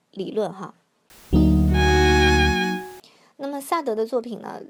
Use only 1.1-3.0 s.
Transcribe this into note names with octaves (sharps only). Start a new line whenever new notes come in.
D2 F#3 A#3 D#4
F#4 G#5